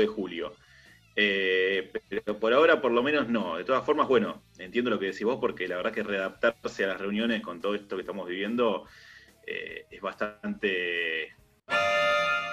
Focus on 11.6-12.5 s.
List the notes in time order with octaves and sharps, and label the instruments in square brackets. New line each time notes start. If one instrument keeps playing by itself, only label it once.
[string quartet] D5 F5 D#6 F6